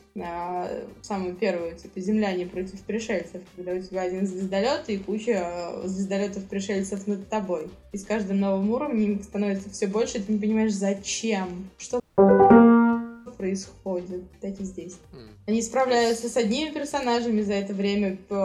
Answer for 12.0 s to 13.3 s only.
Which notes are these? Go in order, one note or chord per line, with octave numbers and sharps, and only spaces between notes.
G3
B4
G4
A#3